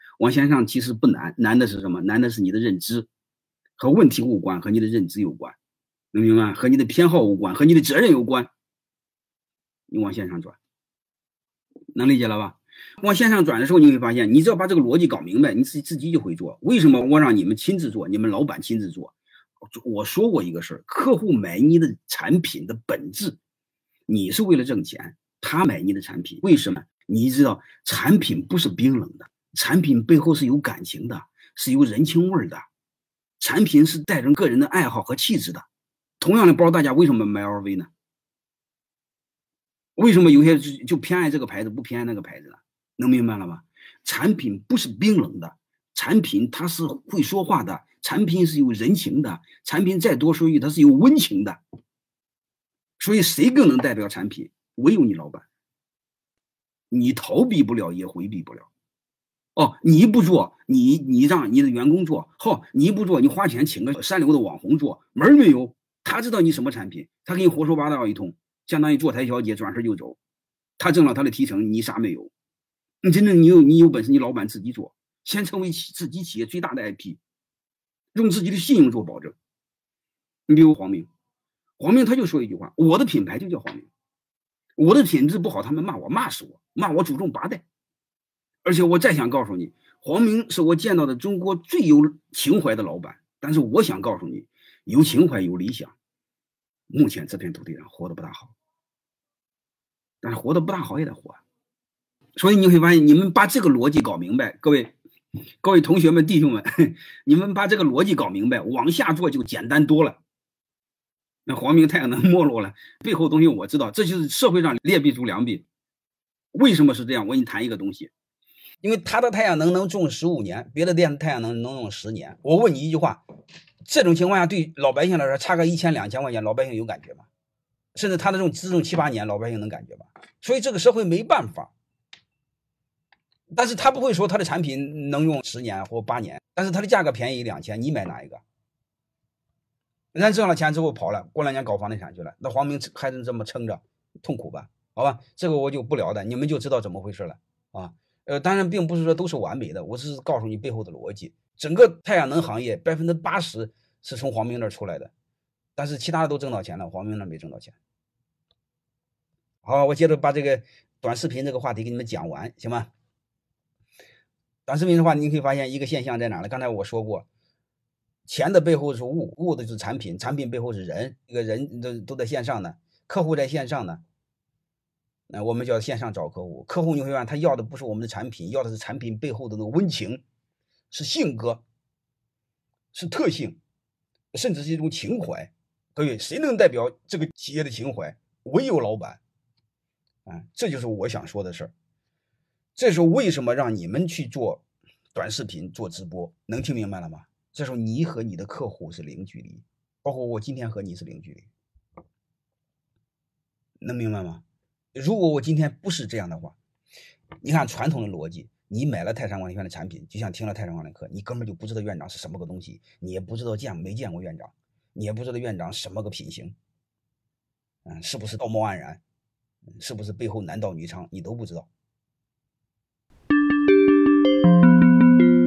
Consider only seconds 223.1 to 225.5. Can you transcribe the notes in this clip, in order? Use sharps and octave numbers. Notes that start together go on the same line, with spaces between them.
D4
D4
G4
D4
D4
C5
F3
B3
B3
B3
F4